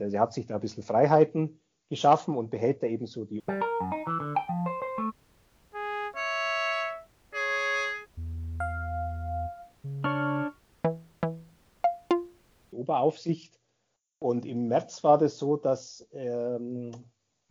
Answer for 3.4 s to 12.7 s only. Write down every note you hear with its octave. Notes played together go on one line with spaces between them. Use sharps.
G3
A#4
F#2
D#4
E3
D3
G5
F3
C5
C5
A3
G#4
C#5 E5
G#4 C#5
E2
F5
C#3
D4 C#5 C#6 F6
E3
E3
F5
F4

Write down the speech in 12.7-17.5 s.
Oberaufsicht. Und im März war das so, dass ähm,